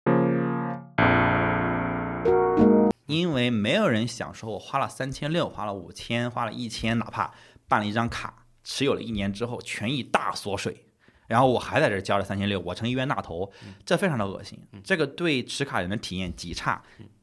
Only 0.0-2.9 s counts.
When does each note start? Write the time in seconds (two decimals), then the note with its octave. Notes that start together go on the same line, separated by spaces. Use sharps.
0.06 C#3 F3 A#3
0.98 A#1 F2
2.25 F#4 A#4
2.57 G#3 A#3 D#4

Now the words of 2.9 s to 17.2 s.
因为没有人想说我花了三千六，花了五千，花了一千，哪怕办了一张卡，持有了一年之后权益大缩水，然后我还在这儿交了三千六，我成一冤大头，这非常的恶心。这个对持卡人的体验极差，